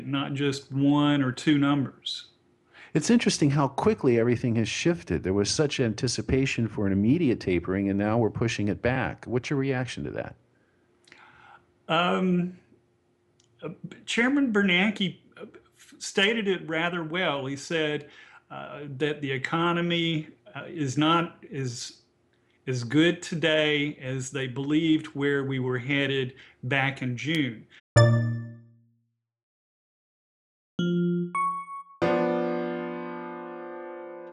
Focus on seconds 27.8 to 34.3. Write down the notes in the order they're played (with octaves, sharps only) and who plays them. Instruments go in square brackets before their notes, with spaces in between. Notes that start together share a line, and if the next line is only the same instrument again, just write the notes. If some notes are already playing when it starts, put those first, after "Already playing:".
[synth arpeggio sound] A#2 D#4 D5 A6
[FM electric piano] F3
C#6
[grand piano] F3 B3 D4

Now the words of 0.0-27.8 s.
not just one or two numbers. It's interesting how quickly everything has shifted. There was such anticipation for an immediate tapering, and now we're pushing it back. What's your reaction to that? Um, Chairman Bernanke stated it rather well. He said, uh, that the economy uh, is not as as good today as they believed where we were headed back in June.